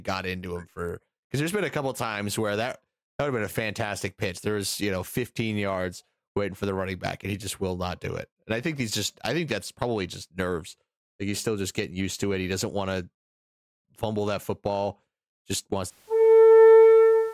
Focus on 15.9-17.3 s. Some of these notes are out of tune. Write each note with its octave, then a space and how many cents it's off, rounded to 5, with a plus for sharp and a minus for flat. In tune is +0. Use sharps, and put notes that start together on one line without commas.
A4 +30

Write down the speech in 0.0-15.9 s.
got into him for because there's been a couple times where that that would have been a fantastic pitch. There was you know 15 yards waiting for the running back, and he just will not do it. And I think he's just. I think that's probably just nerves. Like he's still just getting used to it. He doesn't want to fumble that football. Just wants